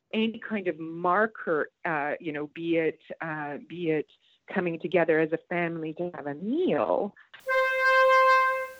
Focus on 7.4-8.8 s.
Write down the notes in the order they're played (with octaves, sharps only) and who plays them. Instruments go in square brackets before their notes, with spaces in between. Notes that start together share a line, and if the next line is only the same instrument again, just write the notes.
[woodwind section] C5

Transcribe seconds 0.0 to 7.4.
any kind of marker uh, you know be it uh, be it coming together as a family to have a meal